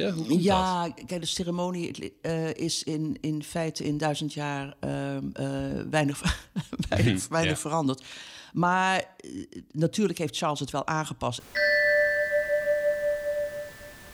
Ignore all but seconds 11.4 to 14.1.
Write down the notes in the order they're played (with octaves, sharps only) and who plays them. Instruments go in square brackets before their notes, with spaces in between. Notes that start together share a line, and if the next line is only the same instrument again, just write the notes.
[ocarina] D5 [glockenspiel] G6 A6 B6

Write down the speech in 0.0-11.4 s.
Hè? Hoe komt dat? Ja, kijk, de ceremonie eh, is in, in feite in duizend jaar ehm, eh, weinig, weinig, weinig Ja. veranderd. Maar natuurlijk heeft Charles het wel aangepast.